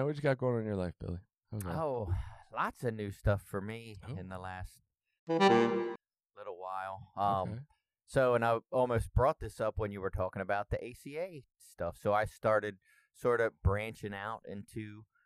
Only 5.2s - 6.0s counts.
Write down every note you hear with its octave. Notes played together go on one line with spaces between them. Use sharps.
E3
G3
A#2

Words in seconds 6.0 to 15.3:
little while. Um, Okay. So, and I almost brought this up when you were talking about the ACA stuff. So I started sort of branching out into